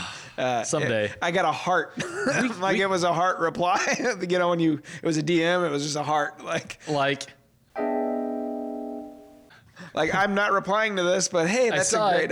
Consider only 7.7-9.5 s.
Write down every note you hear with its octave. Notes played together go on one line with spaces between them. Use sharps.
B3 D4 G#4 D#5 E5 G5